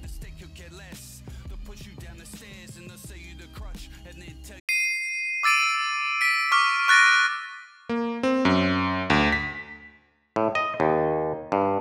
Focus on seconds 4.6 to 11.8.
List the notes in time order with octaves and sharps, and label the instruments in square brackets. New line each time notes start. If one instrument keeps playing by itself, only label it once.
[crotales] C7 D#7
D6 E6 A6 D7 D#7
B6 D7
C#6 D6 F6
C#6 F#6 A6 A#6 D7
[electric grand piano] A#3
C4
F#2
D2
B6
[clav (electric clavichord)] A2
D#5
D#2
G2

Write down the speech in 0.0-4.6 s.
The stake could care less. They'll push you down the stairs and they'll say you the crutch and then tell